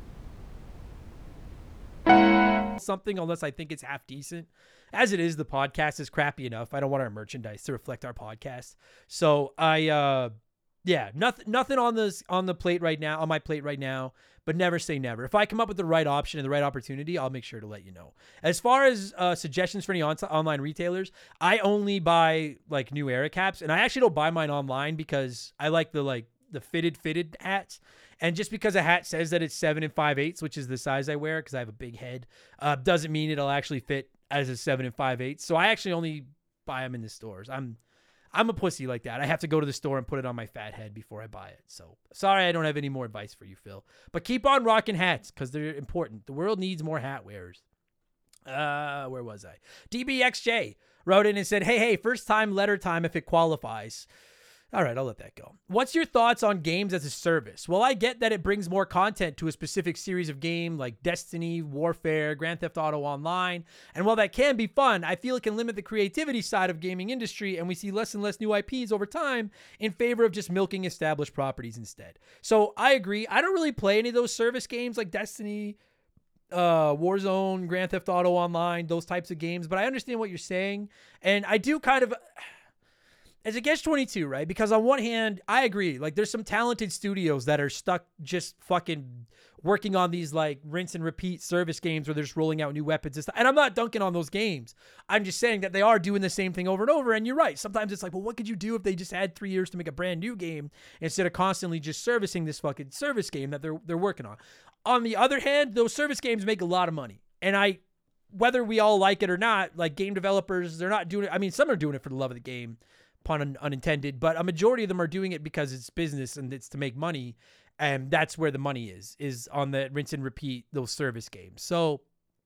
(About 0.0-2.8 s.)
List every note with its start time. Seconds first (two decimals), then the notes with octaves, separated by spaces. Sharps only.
2.06 G#3 A#3 C#4 E4 F#5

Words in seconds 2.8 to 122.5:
something unless I think it's half decent as it is, the podcast is crappy enough. I don't want our merchandise to reflect our podcast. So I, uh, yeah, nothing, nothing on this on the plate right now, on my plate right now. But never say never. If I come up with the right option and the right opportunity, I'll make sure to let you know. As far as uh, suggestions for any on- online retailers, I only buy like new era caps, and I actually don't buy mine online because I like the like the fitted fitted hats. And just because a hat says that it's seven and five eighths, which is the size I wear because I have a big head, uh, doesn't mean it'll actually fit as a seven and five eighths. So I actually only buy them in the stores. I'm I'm a pussy like that. I have to go to the store and put it on my fat head before I buy it. So sorry, I don't have any more advice for you, Phil. But keep on rocking hats because they're important. The world needs more hat wearers. Uh, where was I? DBXJ wrote in and said, "Hey, hey, first time letter time if it qualifies." All right, I'll let that go. What's your thoughts on games as a service? Well, I get that it brings more content to a specific series of game like Destiny, Warfare, Grand Theft Auto Online, and while that can be fun, I feel it can limit the creativity side of gaming industry and we see less and less new IPs over time in favor of just milking established properties instead. So, I agree. I don't really play any of those service games like Destiny, uh, Warzone, Grand Theft Auto Online, those types of games, but I understand what you're saying, and I do kind of as it gets 22, right? Because on one hand, I agree. Like, there's some talented studios that are stuck just fucking working on these like rinse and repeat service games where they're just rolling out new weapons and stuff. And I'm not dunking on those games. I'm just saying that they are doing the same thing over and over. And you're right. Sometimes it's like, well, what could you do if they just had three years to make a brand new game instead of constantly just servicing this fucking service game that they're they're working on? On the other hand, those service games make a lot of money. And I whether we all like it or not, like game developers, they're not doing it. I mean, some are doing it for the love of the game, pun un- unintended, but a majority of them are doing it because it's business and it's to make money. And that's where the money is, is on the rinse and repeat those service games. So